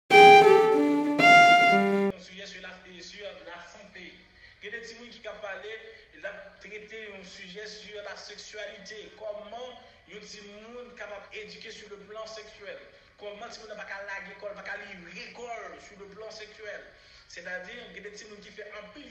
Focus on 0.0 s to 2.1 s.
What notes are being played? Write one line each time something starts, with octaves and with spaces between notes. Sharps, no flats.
G#4 G5
G4 A4
D4
F5
G3